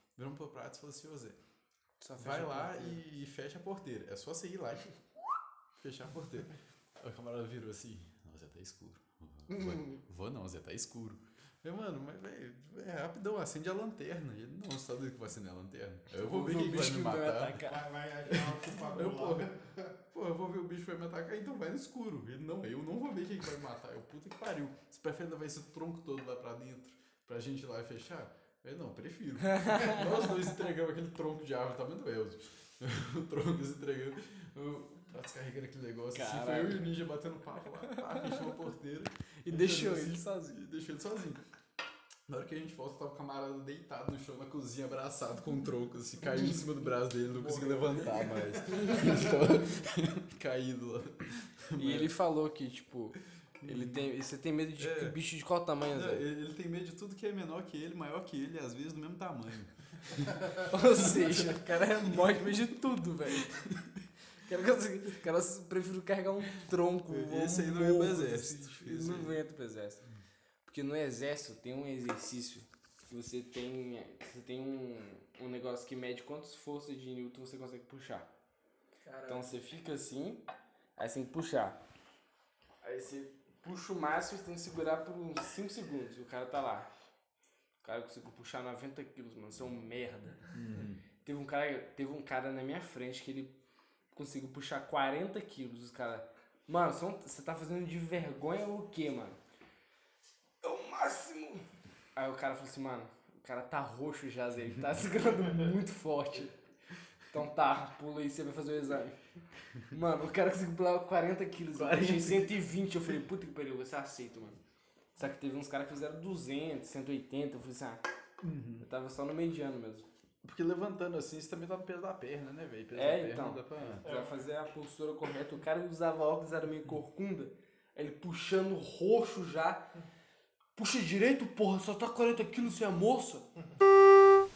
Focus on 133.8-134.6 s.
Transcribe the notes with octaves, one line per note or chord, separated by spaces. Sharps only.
G4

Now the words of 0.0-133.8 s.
Viramos pro Prates e falou assim, ô Zé, Vai lá e, e fecha a porteira. É só você ir lá e fechar a porteira. O camarada virou assim: Não, Zé, tá escuro. Vou, vou não, Zé, tá escuro. Eu, mano, mas velho, é rapidão, acende a lanterna. E ele, não, você tá doido que vai acender a lanterna? Eu vou ver quem que vai me matar. atacar. Vai, vai o chupador Eu, pô, pô, eu vou ver o bicho vai me atacar, então vai no escuro. Ele, não, eu não vou ver quem que vai me matar. Eu, puta que pariu. Você prefere levar esse tronco todo lá pra dentro pra gente ir lá e fechar? Eu, não, prefiro. Nós dois entregamos aquele tronco de árvore, tamanho do Elzo. o tronco se entregando. O tá descarregando aquele negócio assim. Foi eu e o ninja batendo papo lá, pá, fechou a porteira. E deixou Assim, ele sozinho. Deixou ele sozinho. Na hora que a gente volta, tava o camarada deitado no chão na cozinha, abraçado com um tronco, assim, caiu em cima do braço dele, não conseguiu levantar mais. Caído lá. E ele falou que, tipo, ele tem. Você tem medo de É. bicho de qual tamanho, Zé? ele, tem medo de tudo que é menor que ele, maior que ele, às vezes do mesmo tamanho. Ou seja, o cara morre de medo de tudo, velho. O cara, consegue- o cara prefere carregar um tronco. Esse um aí não ia pro morro, exército. assim, não entra pro exército. Porque no exército tem um exercício que você tem. Você tem um, um negócio que mede quantas forças de Newton você consegue puxar. Cara, Então você fica assim, aí você tem que puxar. Aí você puxa o máximo e você tem que segurar por uns 5 segundos. E o cara tá lá. O cara conseguiu puxar 90 quilos, mano. Você é um merda. Teve um cara, teve um cara na minha frente que ele conseguiu puxar 40 quilos. Os caras. Mano, você tá fazendo de vergonha o quê, mano? É o máximo. Aí o cara falou assim, mano, o cara tá roxo já, Zé. Ele tá segurando muito forte. Então tá, pula aí, você vai fazer o exame. Mano, o cara conseguiu pular 40 quilos. Eu puxei 120. Eu falei, puta que pariu, você aceita, mano. Só que teve uns caras que fizeram 200, 180. Eu falei assim, ah, eu tava só no mediano mesmo. Porque levantando assim, você também tá no peso da perna, né, velho? Peso É, da perna então. dá pra... Pra fazer a postura correta. O cara usava óculos, era meio corcunda. Aí Ele puxando roxo já. Puxa direito, porra, só tá 40 quilos, você é moça.